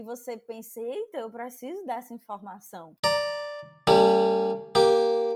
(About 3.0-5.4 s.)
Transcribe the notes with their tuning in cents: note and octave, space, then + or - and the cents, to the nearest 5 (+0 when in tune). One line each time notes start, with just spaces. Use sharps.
D5 +0 A#5 +0
G3 +0 A#3 -45 C#4 +15
A#3 +0 G4 +0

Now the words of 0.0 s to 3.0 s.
você pensa, eita, eu preciso dessa informação.